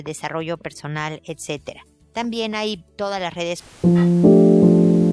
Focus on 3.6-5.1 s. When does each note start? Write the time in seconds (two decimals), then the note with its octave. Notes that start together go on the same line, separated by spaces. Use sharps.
3.84 F3
4.23 A3 D4 G4
4.62 F3